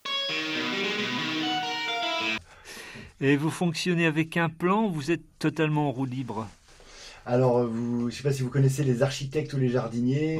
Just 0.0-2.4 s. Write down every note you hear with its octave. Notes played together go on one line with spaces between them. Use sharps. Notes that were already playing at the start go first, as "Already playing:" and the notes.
C#5
D#3
B2
G3
G#3
B2
D#3
F#5
A#4
F5
E4
A2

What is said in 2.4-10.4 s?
Et vous fonctionnez avec un plan vous êtes totalement en roue libre alors, vous, je ne sais pas si vous connaissez les architectes ou les jardiniers.